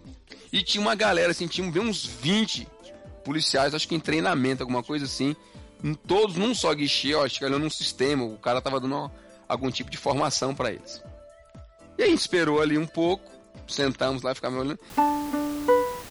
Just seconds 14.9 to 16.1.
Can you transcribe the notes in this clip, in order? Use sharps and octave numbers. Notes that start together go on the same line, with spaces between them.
D4 A5
D4
B4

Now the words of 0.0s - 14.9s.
E tinha uma galera, assim, tinha uns 20 policiais, acho que em treinamento, alguma coisa assim. em Todos num só guichê, ó, acho que num sistema. O cara tava dando algum tipo de formação pra eles. E a gente esperou ali um pouco, sentamos lá, ficamos olhando.